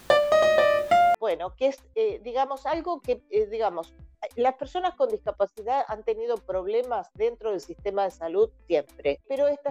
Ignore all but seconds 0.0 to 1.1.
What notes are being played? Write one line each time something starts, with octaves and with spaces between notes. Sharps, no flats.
D5
D#5
D#5
D5
F5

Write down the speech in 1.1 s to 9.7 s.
Bueno, que es, eh, digamos, algo que, eh, digamos, las personas con discapacidad han tenido problemas dentro del sistema de salud siempre, pero esta